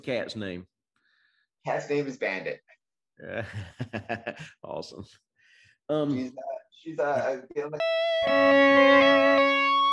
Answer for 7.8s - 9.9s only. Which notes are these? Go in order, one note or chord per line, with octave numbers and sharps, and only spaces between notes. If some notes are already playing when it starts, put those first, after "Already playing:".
Already playing: E5
C#4 E5
C#5
C5
E5
C#5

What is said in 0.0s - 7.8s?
cat's name? Cat's name is Bandit. awesome. Um, she's uh, she's uh, in a